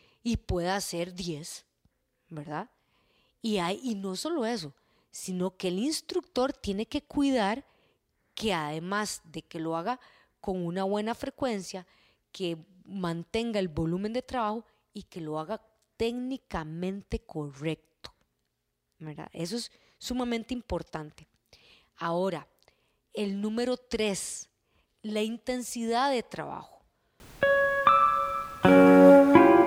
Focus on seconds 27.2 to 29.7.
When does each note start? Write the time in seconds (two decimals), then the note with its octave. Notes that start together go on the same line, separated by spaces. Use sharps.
27.43 C#5
27.87 D6 E6
28.65 F#3 C#4 A#4
29.35 E4 F4 G4